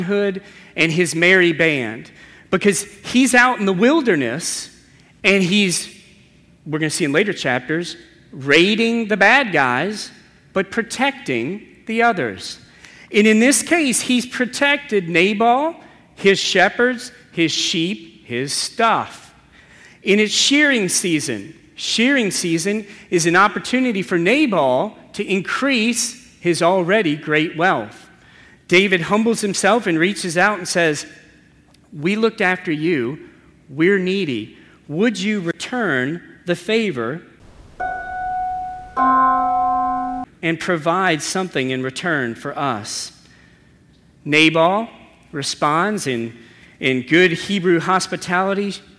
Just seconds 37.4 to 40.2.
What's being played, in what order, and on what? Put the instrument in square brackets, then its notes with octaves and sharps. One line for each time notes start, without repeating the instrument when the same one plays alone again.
[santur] F#5
C4 F#5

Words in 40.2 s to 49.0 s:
and provide something in return for us? Nabal responds in, in good Hebrew hospitality